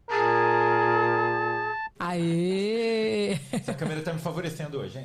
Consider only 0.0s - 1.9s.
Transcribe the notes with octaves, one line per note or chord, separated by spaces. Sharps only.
A#2 G#4 A#4 A5